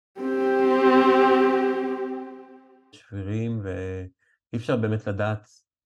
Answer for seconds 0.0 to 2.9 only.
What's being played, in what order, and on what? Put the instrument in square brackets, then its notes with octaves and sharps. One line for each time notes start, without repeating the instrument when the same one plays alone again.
[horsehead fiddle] C4 G4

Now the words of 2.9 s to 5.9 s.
שבירים, ואי אפשר באמת לדעת